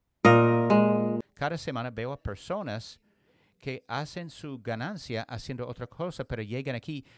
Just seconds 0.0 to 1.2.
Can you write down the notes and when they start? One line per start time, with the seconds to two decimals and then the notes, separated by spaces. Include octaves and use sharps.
0.25 A#2 A#4 D#5
0.70 G#3